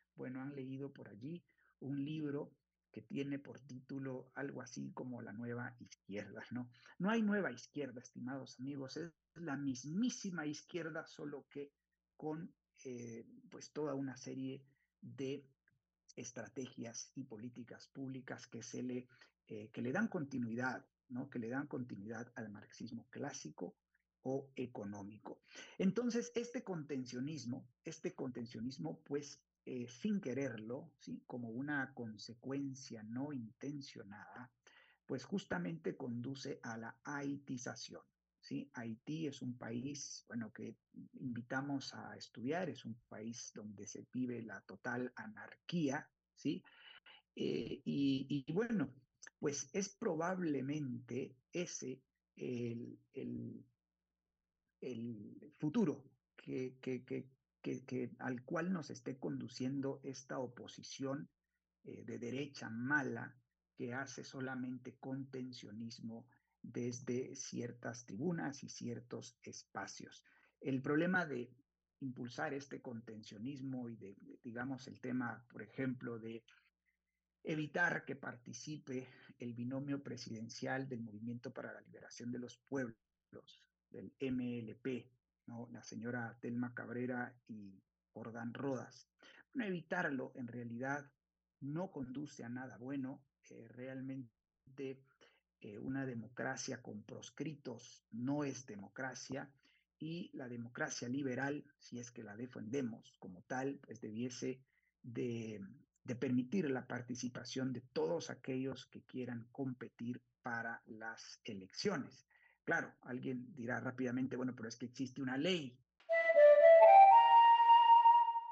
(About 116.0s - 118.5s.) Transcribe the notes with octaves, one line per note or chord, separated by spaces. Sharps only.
E5
D5
E5
A5
G5
A#5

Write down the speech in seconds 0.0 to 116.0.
bueno, han leído por allí un libro que tiene por título algo así como la nueva izquierda, ¿no? No hay nueva izquierda, estimados amigos, es la mismísima izquierda, solo que con eh, pues toda una serie de estrategias y políticas públicas que, se le, eh, que le dan continuidad, ¿no? que le dan continuidad al marxismo clásico o económico. Entonces, este contencionismo, este contencionismo, pues eh, sin quererlo, ¿sí? como una consecuencia no intencionada, pues justamente conduce a la haitización. ¿sí? Haití es un país, bueno, que invitamos a estudiar, es un país donde se vive la total anarquía, ¿sí? Eh, y, bueno, pues es probablemente ese el, futuro que, que, al cual nos esté conduciendo esta oposición eh, de derecha mala que hace solamente contencionismo desde ciertas tribunas y ciertos espacios. El problema de impulsar este contencionismo y de, digamos, el tema, por ejemplo, de evitar que participe el binomio presidencial del Movimiento para la Liberación de los Pueblos, del MLP, la señora Telma Cabrera y Jordán Rodas. Evitarlo en realidad no conduce a nada bueno, eh, realmente eh, una democracia con proscritos no es democracia y la democracia liberal, si es que la defendemos como tal, pues debiese de, de permitir la participación de todos aquellos que quieran competir para las elecciones. Claro, alguien dirá rápidamente, bueno, pero es que existe una ley,